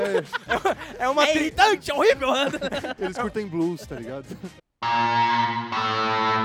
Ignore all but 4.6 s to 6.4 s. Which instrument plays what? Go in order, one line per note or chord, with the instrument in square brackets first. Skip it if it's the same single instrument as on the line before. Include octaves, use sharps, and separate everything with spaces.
[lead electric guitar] A#2
A2 A3